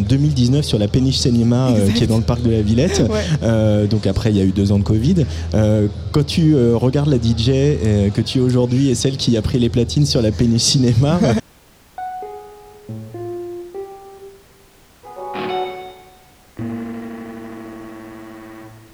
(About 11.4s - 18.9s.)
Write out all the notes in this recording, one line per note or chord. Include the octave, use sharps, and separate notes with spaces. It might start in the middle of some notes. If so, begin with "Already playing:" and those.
F#5
G#4
A2
F4
G4
B3 G#4 B4
F#3 G3 F#4
G2 A#2 D#3
A4 F#5
A2 A#3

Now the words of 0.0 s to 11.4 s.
2019 sur la Péniche Cinéma qui est dans le parc de la Villette. Ouais. Donc après, il y a eu deux ans de Covid. Quand tu regardes la DJ que tu es aujourd'hui et celle qui a pris les platines sur la Péniche Cinéma,